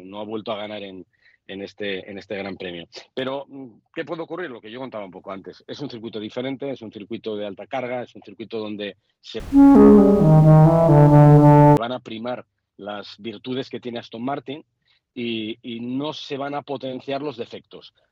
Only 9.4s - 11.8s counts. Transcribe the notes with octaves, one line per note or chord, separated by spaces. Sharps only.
C#4
G#3
G3
D#3
D#3
E3
D3
D3
D3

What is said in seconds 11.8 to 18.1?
van a primar las virtudes que tiene Aston Martin y no se van a potenciar los defectos